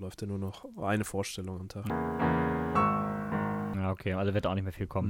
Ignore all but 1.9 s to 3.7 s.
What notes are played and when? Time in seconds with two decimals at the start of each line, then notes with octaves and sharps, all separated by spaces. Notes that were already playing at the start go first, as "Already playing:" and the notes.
Already playing: E2 C#3 E3 A#3
2.19 E2 C#3 E3 A#3
2.75 G#1 G#2 D#3 C#6 E6
3.31 G#1 G#2 D#3